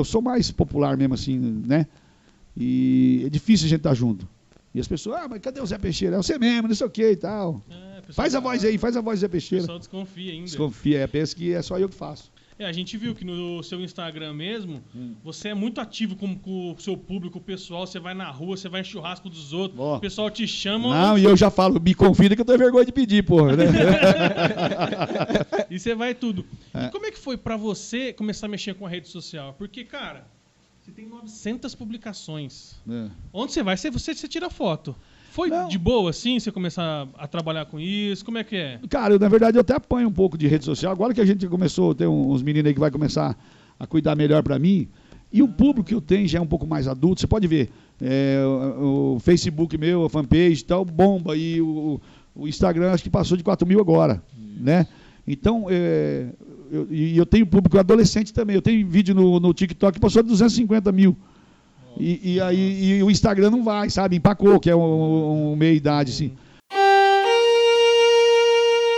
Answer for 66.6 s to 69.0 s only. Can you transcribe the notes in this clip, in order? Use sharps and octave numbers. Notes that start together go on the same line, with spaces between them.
G4
A#4